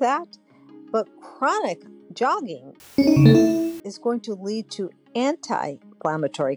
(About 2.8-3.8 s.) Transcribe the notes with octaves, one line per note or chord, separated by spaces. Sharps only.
C#4
D#4
C#3
A3
E4